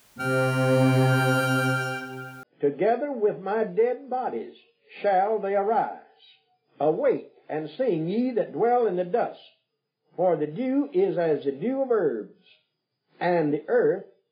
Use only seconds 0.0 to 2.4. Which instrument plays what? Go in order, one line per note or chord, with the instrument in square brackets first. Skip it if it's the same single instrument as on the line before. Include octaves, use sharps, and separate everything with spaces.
[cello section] C3 [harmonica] G5 F6